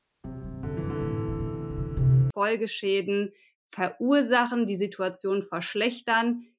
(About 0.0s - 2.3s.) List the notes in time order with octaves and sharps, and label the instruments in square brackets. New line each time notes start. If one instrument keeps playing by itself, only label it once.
[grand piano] C3 [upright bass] F#3
[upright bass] G2
[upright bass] F#2 [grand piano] D3
[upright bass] G2 [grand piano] E3
[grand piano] D3
[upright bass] A2
A2
B2
C3
B2
C3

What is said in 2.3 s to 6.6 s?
Folgeschäden verursachen, die Situation verschlechtern.